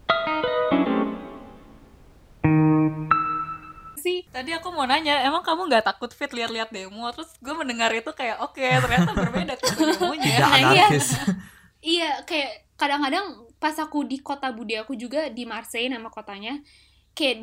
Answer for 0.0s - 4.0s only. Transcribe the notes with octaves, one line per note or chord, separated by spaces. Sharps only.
E5 D#6 F6
D#4
B4 D#5
F#3 C#4 D4 E4
G#3 A3 C4 C#4 G4
D#3
E6